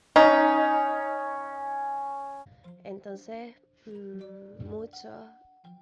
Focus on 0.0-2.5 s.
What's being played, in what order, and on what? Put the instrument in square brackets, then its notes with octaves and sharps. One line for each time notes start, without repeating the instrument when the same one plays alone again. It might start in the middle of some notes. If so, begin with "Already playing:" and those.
[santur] C#4 [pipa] D#4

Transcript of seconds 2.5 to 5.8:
entonces mm, muchos